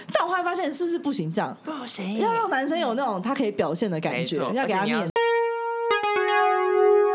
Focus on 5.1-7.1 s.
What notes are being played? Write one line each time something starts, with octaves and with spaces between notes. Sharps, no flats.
A#4
G#4
G#4
F#4
G#4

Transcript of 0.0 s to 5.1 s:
但我后来发现是不是不行这样？不行。要让男生有那种他可以表现的感觉，要给他面子。